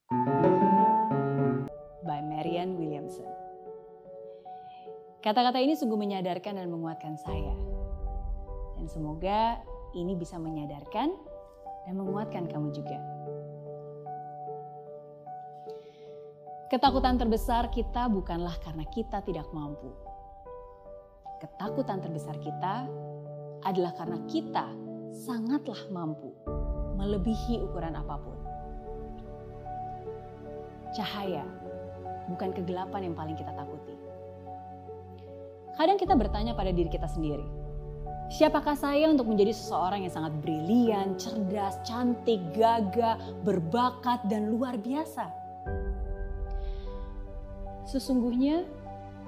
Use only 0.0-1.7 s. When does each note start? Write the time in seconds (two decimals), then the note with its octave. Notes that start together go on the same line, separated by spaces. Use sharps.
0.11 B2 A5
0.27 C#3
0.38 E3
0.43 F#3
0.61 G3
0.78 A3
1.11 C#3
1.38 C#3
1.44 B2